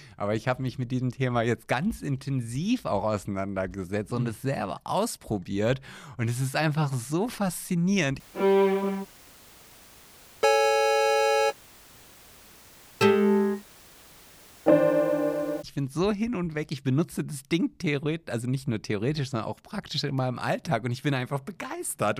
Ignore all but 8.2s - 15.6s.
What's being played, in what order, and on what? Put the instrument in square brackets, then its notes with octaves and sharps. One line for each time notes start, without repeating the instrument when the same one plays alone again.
[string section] G3
[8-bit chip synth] A4 C#5 G#5
[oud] G#3 G4 A4
[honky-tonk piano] D#3 E3 D4 C5